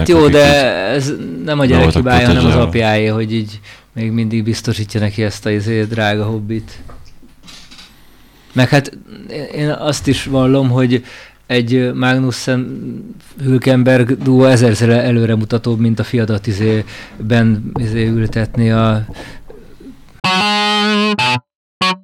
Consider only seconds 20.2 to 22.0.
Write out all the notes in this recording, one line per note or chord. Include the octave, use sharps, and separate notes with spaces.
F#3
G#3
B2
F#3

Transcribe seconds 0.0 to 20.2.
Hát jó, de ez nem a gyerek hibája, hanem az apjáé, hogy így még mindig biztosítja neki ezt a izé, drága hobbit. Meg hát én azt is vallom, hogy egy Magnussen Hülkenberg duo ezerszer előremutatóbb, mint a fiadat izében izé ültetni a